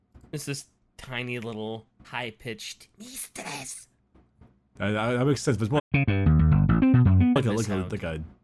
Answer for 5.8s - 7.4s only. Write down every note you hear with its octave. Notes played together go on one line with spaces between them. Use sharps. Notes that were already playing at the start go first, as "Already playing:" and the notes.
C#3
G2
D#2
D#2
G1
A1
C4
B2
F#2
B3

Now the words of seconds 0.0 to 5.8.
It's this tiny little high pitched. Nistres. Uh, that that makes sense, but it's more